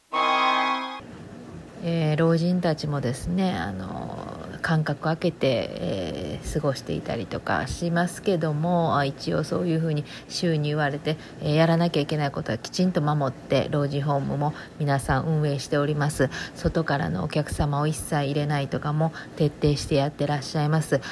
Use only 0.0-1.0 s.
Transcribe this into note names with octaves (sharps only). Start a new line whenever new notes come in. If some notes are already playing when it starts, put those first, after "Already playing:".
D#3 C4 E4 G#5 C6 C#6 D#6